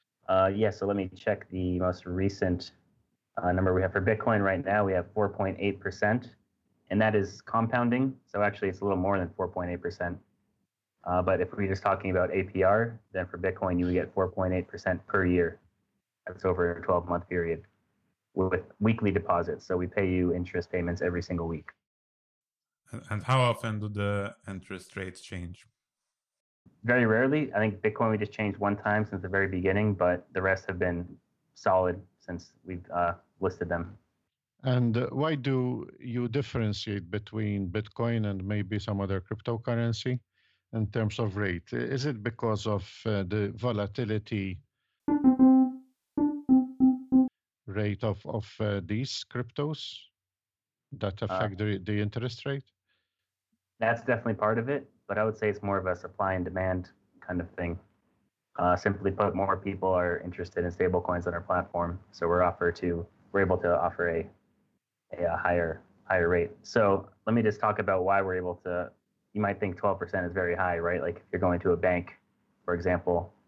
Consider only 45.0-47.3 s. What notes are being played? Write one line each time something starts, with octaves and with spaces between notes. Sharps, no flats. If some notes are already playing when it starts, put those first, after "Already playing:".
D4
C4
C4
D4
C4
C4
C4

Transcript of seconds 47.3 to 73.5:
rate of, of uh, these cryptos? that uh, affect the, the interest rate? That's definitely part of it, but I would say it's more of a supply and demand kind of thing. Uh, simply put, more people are interested in stablecoins on our platform, so we're offer to we're able to offer a, a, a higher higher rate. So let me just talk about why we're able to. You might think 12% is very high, right? Like if you're going to a bank, for example.